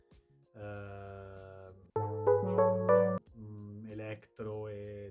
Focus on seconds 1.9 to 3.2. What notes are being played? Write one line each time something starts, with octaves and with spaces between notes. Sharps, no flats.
G#2 A4
G#4 B4
F#3
A4 C#5
F#3 B4 D5